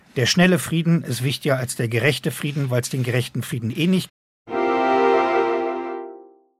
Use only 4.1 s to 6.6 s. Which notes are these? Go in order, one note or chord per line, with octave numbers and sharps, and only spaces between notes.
C4 E4 F4 G4 A#4 E5